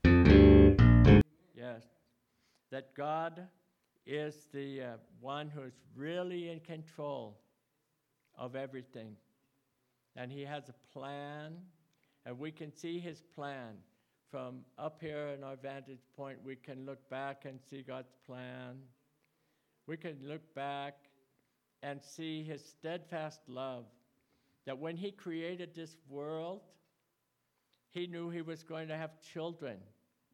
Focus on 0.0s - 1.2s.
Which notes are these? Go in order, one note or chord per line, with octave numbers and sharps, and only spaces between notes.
F2
D2 G2
A#1
F#1 D2 G#2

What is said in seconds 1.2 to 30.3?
Yes that God is the uh, one who's really in control of everything. And He has a plan, and we can see His plan. From up here in our vantage point, we can look back and see God's plan. We can look back and see His steadfast love. That when He created this world, He knew He was going to have children.